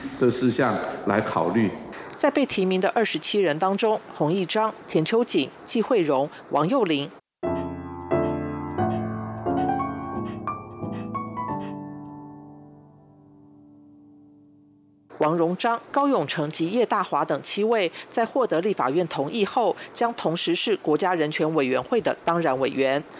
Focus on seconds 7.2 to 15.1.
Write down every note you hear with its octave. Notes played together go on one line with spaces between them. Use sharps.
F2 C#3 F3 E5
F2 D3 F3 A3 E5
A1 A2 F3 F#5
F2 C#3 F3 A3 C#4 F5
F#5
G5
C#6
A#1 G#2 F3 G#3
D6
A1 A2 E3 G3 B3
C#6
B5
D3 G3 A5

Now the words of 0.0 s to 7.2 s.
这四项来考虑。在被提名的二十七人当中，洪义章、田秋瑾、季惠荣、王幼玲。